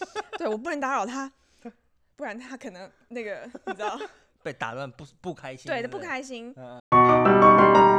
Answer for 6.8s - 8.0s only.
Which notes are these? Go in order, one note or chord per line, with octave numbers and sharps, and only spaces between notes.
B2 C#6
D#4 D6
G3 E6
D#4 C#6
G3 C6
G3 A#5